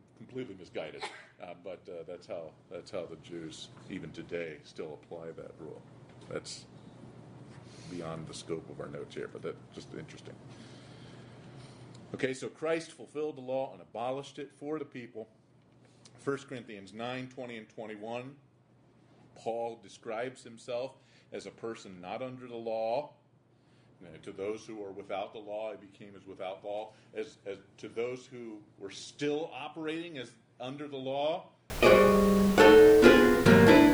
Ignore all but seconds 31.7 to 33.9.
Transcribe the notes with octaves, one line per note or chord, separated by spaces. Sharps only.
G3 F#4 G#4 C5 D5 D#5
D#4 A4 C#5 F#5
B3 C4 F4 F#4 G#4 B4
G#2 B2 D#3 F#3 G3 A#3
D4 E4 A4 B4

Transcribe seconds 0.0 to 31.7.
completely misguided. Uh, but uh, that's how that's how the Jews even today still apply that rule. That's beyond the scope of our notes here, but that's just interesting. Okay, so Christ fulfilled the law and abolished it for the people. 1 Corinthians 9 20 and 21. Paul describes himself as a person not under the law, to those who are without the law, I became as without law. As, as to those who were still operating as under the law,